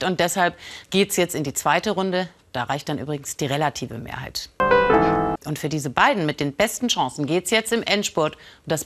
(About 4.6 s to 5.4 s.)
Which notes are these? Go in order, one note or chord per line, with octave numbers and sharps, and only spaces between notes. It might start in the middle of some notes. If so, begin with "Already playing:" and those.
Already playing: D2 D3 G3 C5
B4
G#1 G#2 E3 A4